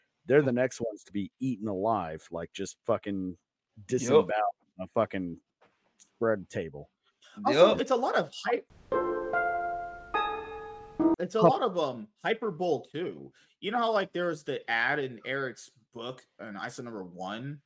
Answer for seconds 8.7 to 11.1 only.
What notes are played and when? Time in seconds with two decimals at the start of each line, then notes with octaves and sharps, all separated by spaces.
8.92 F4 A4 C5
9.33 F5
10.14 A4 G#5 A5 D#6
11.00 D#4 E4